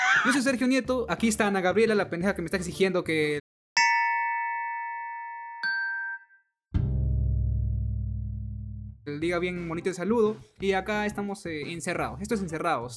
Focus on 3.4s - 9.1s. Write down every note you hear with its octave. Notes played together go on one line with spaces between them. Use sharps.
A#5 A6 B6 C#7 E7
G6
C2 G#2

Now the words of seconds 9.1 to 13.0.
le diga bien bonito el saludo. Y acá estamos eh, encerrados. Esto es encerrados.